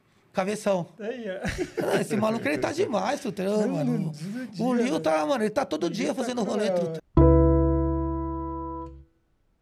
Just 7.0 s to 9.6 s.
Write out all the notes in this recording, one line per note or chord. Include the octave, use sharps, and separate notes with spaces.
C#2 E4 B4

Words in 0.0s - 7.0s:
Cabeção. Aí. Ah, Esse maluco, ele tá demais, truta. Ô, mano. O velho. tá, mano, ele tá todo dia tá fazendo rolê, cruel, truta.